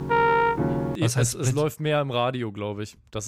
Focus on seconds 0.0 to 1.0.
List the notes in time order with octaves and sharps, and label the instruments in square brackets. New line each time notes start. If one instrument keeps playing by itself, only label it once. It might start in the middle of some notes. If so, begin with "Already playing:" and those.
Already playing: [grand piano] D#2 C#3 F#3
[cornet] A#4
[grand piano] D#2 C#3 F#3 C#4 F4